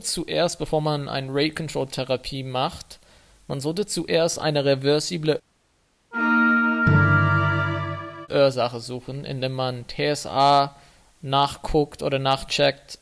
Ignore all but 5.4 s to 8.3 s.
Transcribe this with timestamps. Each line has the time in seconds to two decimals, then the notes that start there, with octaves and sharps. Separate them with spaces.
6.14 A#3 D#4 A#4
6.86 G2 D3 D#3 E4 D5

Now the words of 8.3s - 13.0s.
Ursache suchen, indem man TSA nachguckt oder nachcheckt,